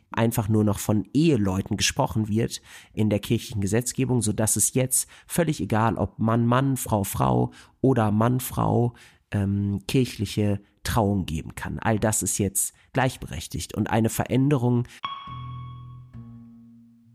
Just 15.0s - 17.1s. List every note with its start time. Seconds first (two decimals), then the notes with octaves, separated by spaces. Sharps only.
15.05 C#6
15.27 E1
16.13 A#2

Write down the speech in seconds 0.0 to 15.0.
einfach nur noch von Eheleuten gesprochen wird in der kirchlichen Gesetzgebung, so dass es jetzt völlig egal, ob Mann, Mann, Frau, Frau oder Mann, Frau ähm, kirchliche Trauung geben kann. All das ist jetzt gleichberechtigt und eine Veränderung